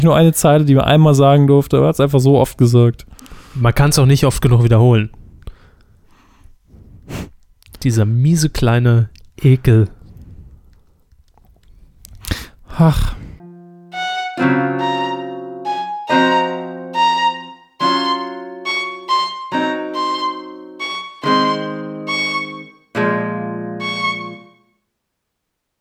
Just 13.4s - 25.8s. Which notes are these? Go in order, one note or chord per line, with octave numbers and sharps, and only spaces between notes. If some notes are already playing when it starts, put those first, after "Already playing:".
Already playing: F3
F#5
C#3 F#3 C4 F4
A#5
G#5
F3 C4 F#4 C5 D#5 A#5
A#5
F#3 C#4 F4 C6
C#6
C6
F#3 C4 D#4 A#5
C6
C#6
D#3 G#3 C4 C6
C#6
A#2 F3 G#3
C#6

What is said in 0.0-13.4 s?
nur eine Zeile, die man einmal sagen durfte, aber er hat es einfach so oft gesagt. Man kann es auch nicht oft genug wiederholen. Dieser miese kleine Ekel. Ach,